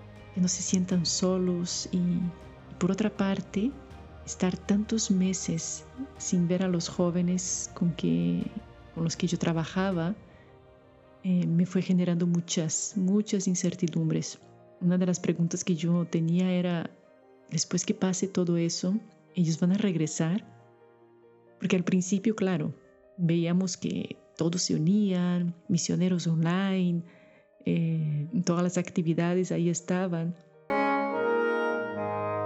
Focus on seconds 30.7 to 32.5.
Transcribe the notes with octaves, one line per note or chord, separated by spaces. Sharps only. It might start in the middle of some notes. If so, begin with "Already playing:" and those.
Already playing: G#3 C#4
A#2 G#3 D#4 A#4
G#2 D#3 G#3 D#4